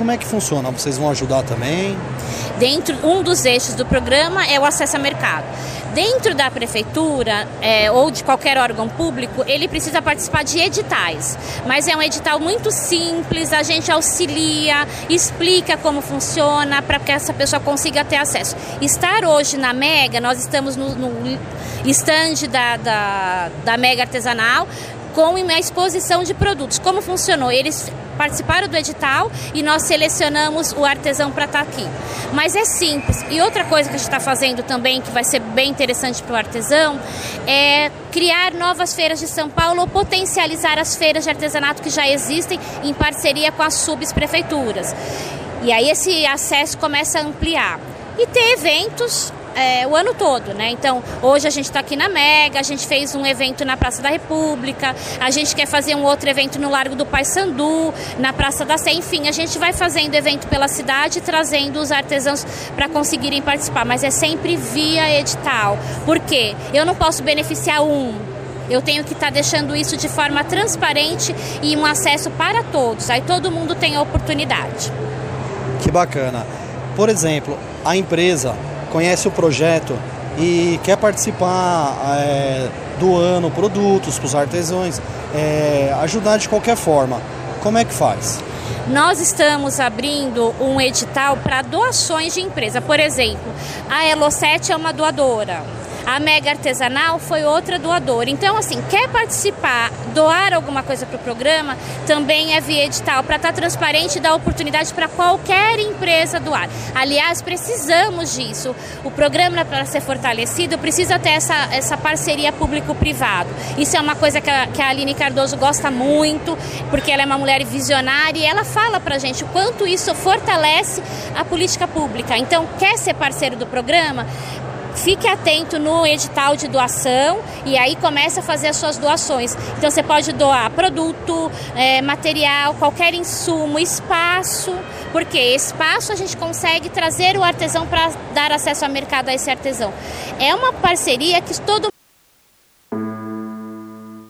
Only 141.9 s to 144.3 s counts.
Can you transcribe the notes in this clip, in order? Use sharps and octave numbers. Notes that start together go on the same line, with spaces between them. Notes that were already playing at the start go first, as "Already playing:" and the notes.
A2